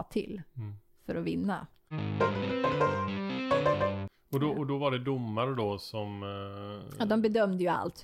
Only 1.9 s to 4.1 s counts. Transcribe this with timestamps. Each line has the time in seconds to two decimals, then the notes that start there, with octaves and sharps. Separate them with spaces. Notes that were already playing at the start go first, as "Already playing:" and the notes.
Already playing: D#3
1.98 G#2
2.20 G3 A#4 C5
2.35 B4
2.42 C4
2.49 B4
2.64 D3 C5
2.72 B4
2.80 A#4 C5
2.86 G2
3.08 G3
3.30 C4
3.51 D3 B4 C#5
3.66 C5 D5
3.73 G2
3.81 C5 D5